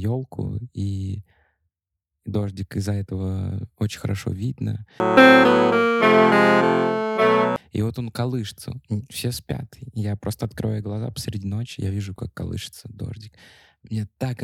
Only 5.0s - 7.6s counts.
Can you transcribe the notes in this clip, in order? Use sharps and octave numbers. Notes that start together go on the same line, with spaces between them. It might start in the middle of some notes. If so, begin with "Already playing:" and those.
Already playing: A2 F#3
C4
B3
A#3
C3 F3 A3
G#3
A3
B2 F#3 A3